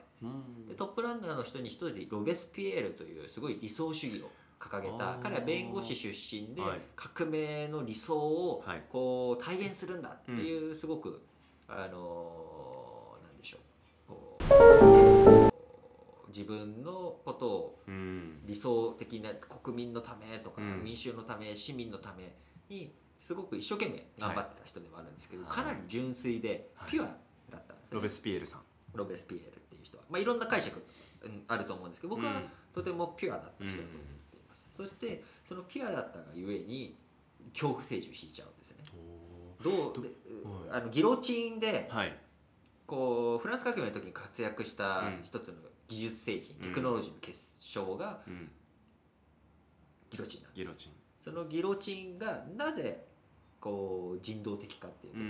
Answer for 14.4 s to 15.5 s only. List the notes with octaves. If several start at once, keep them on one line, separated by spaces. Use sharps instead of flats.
C#5
A#4
A4
A2 G4
A2 A4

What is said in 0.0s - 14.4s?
ですうんでトップランナーの人に一人でロベスピエールというすごい理想主義を掲げあたー。彼は弁護士出身ではい。革命の理想をはい。こう体現するんだっていうすごく、あのなんでしょう